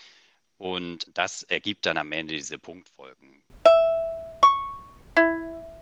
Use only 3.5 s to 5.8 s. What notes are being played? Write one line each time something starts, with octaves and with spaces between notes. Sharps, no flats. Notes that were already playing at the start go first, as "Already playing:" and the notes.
E5
C#6
E4